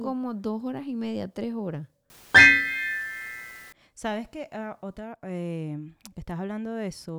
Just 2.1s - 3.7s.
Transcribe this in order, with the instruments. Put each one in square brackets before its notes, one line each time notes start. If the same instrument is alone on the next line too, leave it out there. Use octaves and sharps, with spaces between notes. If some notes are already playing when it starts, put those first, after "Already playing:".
[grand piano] G6 A6 B6 C7 D#7